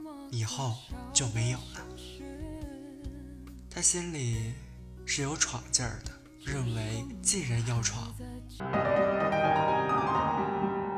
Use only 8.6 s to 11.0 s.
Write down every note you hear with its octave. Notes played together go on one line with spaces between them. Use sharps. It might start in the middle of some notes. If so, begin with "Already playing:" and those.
Already playing: C2 C3
C2 D#5
D5
G3 D#5
D#3 D#5
G5
D#3 G#5
A#5
C3 G#5
D2 D#6
D6
C6
D#2 A#5
G3
G3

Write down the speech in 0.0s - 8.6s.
以后就没有了。”他心里是有闯劲儿的，认为既然要闯，